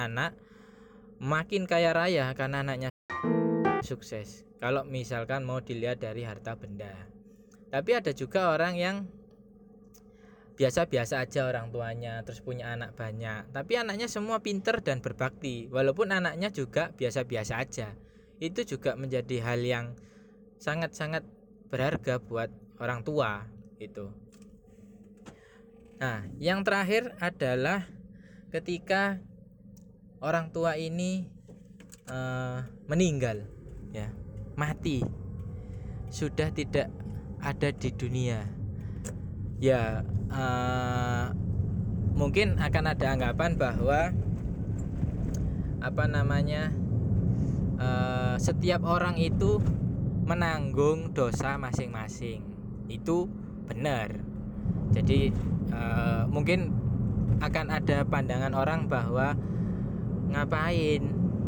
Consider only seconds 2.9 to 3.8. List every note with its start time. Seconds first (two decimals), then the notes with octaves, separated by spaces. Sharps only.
3.10 C6 D6 A#6
3.23 E3 A3 A#3
3.65 G4 G#4 F#5 G#5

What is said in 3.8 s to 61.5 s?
sukses. Kalau misalkan mau dilihat dari harta benda. Tapi ada juga orang yang biasa-biasa aja orang tuanya terus punya anak banyak tapi anaknya semua pinter dan berbakti walaupun anaknya juga biasa-biasa aja itu juga menjadi hal yang sangat-sangat berharga buat orang tua itu. Nah, yang terakhir adalah ketika orang tua ini uh, meninggal, ya, mati, sudah tidak ada di dunia. Ya, uh, mungkin akan ada anggapan bahwa apa namanya uh, setiap orang itu menanggung dosa masing-masing. Itu benar. Jadi uh, mungkin akan ada pandangan orang bahwa ngapain